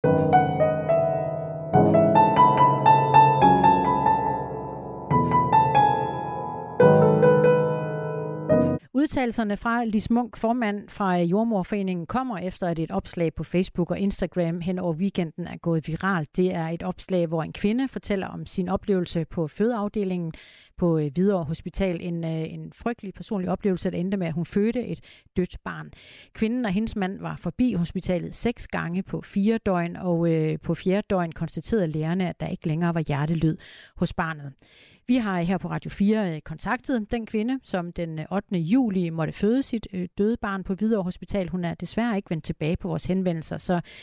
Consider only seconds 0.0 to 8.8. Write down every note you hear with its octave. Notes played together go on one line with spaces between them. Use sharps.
G#1 F#2 D#3 B4
F#5
D#5
E5
G#1 G#2 E3 G#3 C#4 F#5
E5
A5
B5
B5
A5
A5
C#2 C#3 F#3 C#4 G#5
A5
B5
A5
A5
E2 B2 A3 B5
B5
A5
G#5
G#2 D#3 F#3 B4
A4
B4
B4
F#1 F#2 E3 B3 D#4 D#5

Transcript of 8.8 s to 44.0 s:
Udtalelserne fra Lis Munk, formand fra Jordmorforeningen, kommer efter, at et opslag på Facebook og Instagram hen over weekenden er gået viralt. Det er et opslag, hvor en kvinde fortæller om sin oplevelse på fødeafdelingen på øh, Hvidovre Hospital. En, øh, en frygtelig personlig oplevelse, der endte med, at hun fødte et dødt barn. Kvinden og hendes mand var forbi hospitalet seks gange på fire døgn, og øh, på fjerde døgn konstaterede lærerne, at der ikke længere var hjertelyd hos barnet. Vi har her på Radio 4 øh, kontakt kontaktet den kvinde, som den øh, 8. juli måtte føde sit øh, døde barn på Hvidovre Hospital. Hun er desværre ikke vendt tilbage på vores henvendelser, så